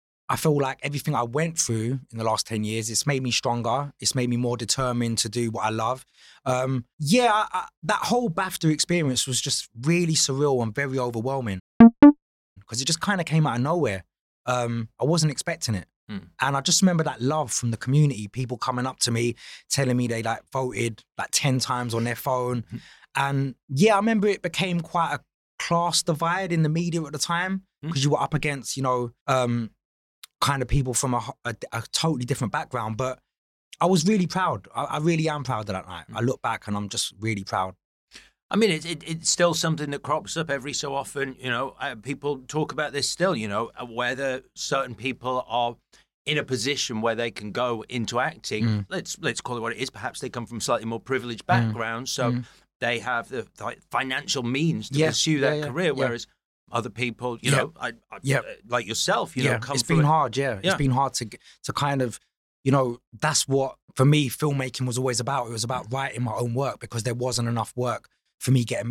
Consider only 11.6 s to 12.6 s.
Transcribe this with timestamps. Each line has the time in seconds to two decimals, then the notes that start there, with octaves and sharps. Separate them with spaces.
11.80 A#3
12.02 D4